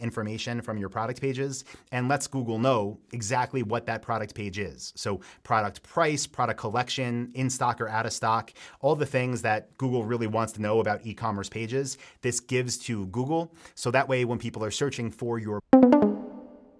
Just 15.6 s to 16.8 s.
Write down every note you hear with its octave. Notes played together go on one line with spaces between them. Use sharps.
C4
B3
D4
G#3